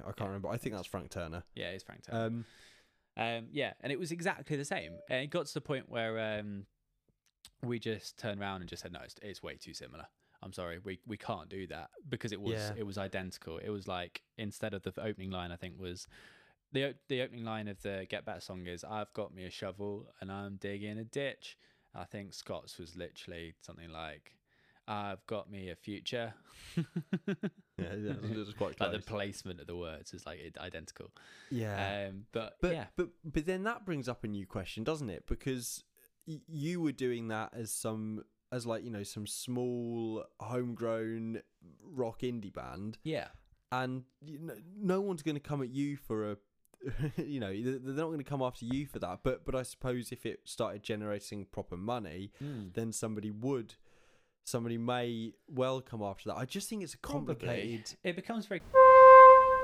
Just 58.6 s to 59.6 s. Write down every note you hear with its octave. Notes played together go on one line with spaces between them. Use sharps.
C5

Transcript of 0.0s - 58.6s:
I can't remember. I think that's Frank Turner. Yeah, it's Frank Turner. Um, Um, yeah, and it was exactly the same. And it got to the point where um, we just turned around and just said, "No, it's, it's way too similar." I'm sorry, we we can't do that because it was Yeah. it was identical. It was like instead of the opening line, I think was the the opening line of the Get Better song is "I've got me a shovel and I'm digging a ditch." I think Scott's was literally something like "I've got me a future." yeah, yeah, it was quite like the placement of the words is like identical. yeah, Um, but, but yeah, but but then that brings up a new question, doesn't it? Because you were doing that as some as like you know some small homegrown rock indie band, yeah. and you know, no one's going to come at you for a. you know they're they're not going to come after you for that but but i suppose if it started generating proper money Mm. then somebody would somebody may well come after that i just think it's a complicated It becomes very